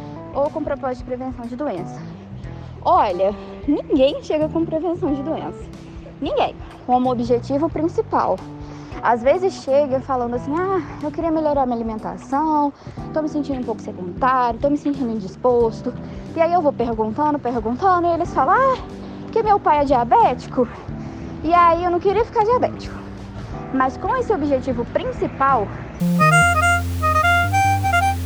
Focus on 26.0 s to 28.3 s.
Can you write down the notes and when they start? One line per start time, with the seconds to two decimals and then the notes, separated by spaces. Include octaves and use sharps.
26.01 F3
26.20 D#3 D#5
26.32 F5
26.42 F2
26.55 D#5
26.62 F5
27.03 D#5
27.15 D#5
27.23 F2 F5
27.44 G2
27.53 G5
27.64 G2
27.84 F2 G5
27.93 F5
28.02 G5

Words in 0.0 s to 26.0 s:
ou com propósito de prevenção de doença. Olha, ninguém chega com prevenção de doença. Ninguém. Como objetivo principal. Às vezes chega falando assim: ah, eu queria melhorar minha alimentação, tô me sentindo um pouco sedentário, tô me sentindo indisposto. E aí eu vou perguntando, perguntando, e eles falam: ah, porque meu pai é diabético, e aí eu não queria ficar diabético. Mas com esse objetivo principal